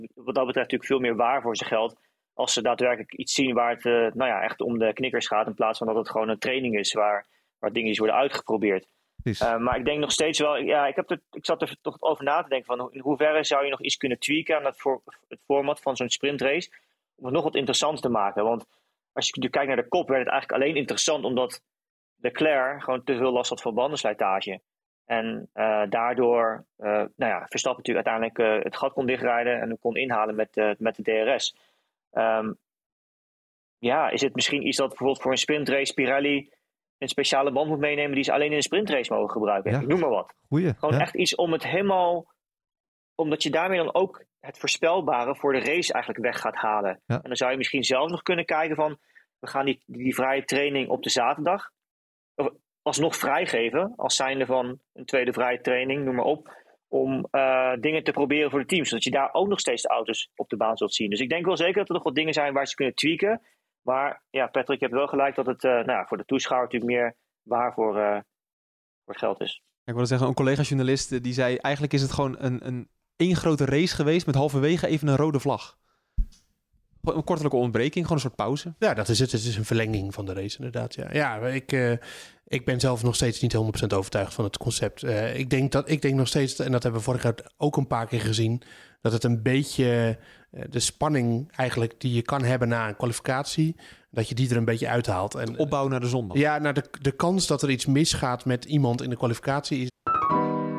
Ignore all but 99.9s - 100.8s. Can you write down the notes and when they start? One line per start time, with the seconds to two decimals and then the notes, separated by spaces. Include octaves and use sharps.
100.07 E6
100.14 D#6
100.22 C#6
100.29 D#3 G3 B3 B5